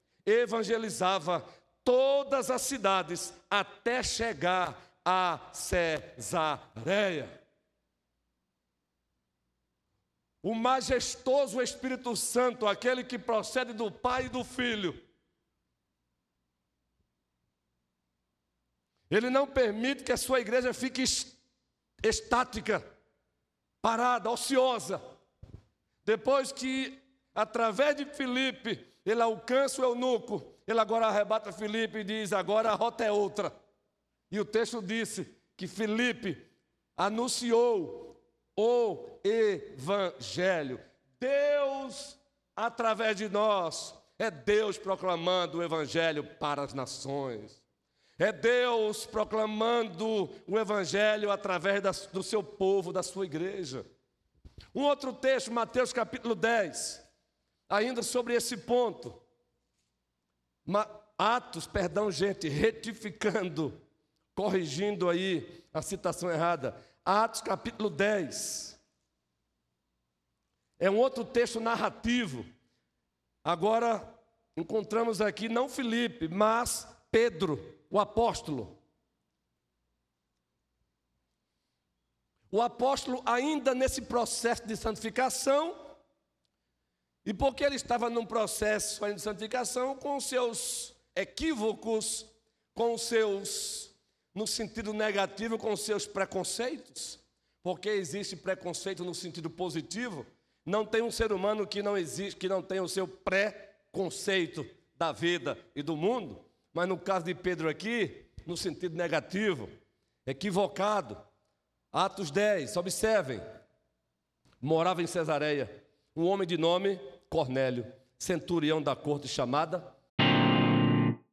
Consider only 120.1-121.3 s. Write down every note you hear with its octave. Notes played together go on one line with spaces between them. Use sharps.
A#2 D3 F#3 A3 C4 D#4